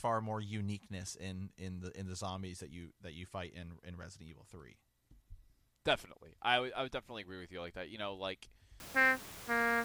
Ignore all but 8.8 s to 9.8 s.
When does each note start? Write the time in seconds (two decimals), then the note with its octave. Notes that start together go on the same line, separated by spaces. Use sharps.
8.96 C4
9.49 A#3